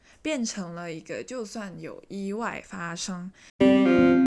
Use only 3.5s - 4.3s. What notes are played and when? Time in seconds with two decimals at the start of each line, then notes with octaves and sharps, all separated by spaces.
3.61 G3 C4
3.86 F3
3.98 C4